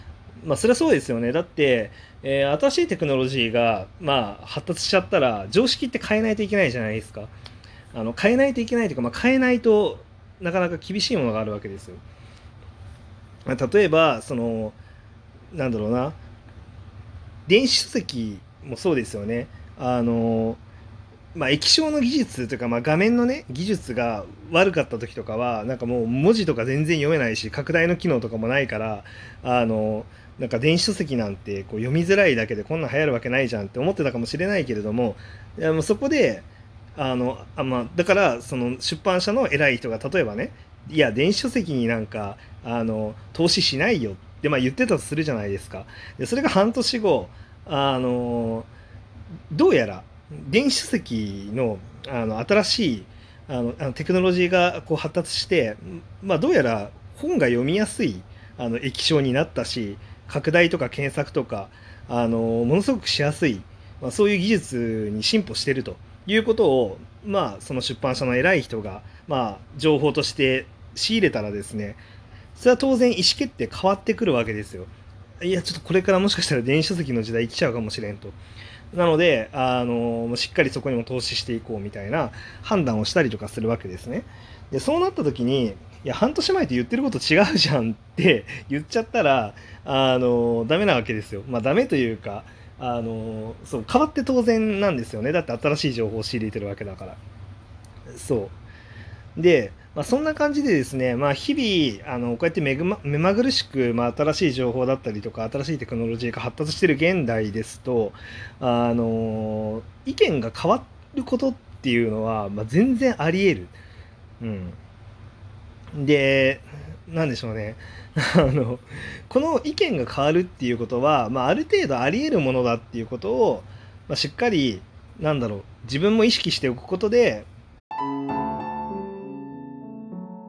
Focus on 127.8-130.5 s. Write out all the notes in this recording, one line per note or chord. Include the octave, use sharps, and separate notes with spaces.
A5
C#3 B5
D2 A5
D2 A5
G3
C#3
E2
A3
F#3